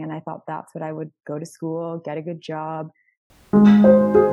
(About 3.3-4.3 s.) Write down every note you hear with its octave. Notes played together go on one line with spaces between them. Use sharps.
G#3
C5
G#4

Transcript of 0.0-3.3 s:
And I thought that's what I would go to school, get a good job,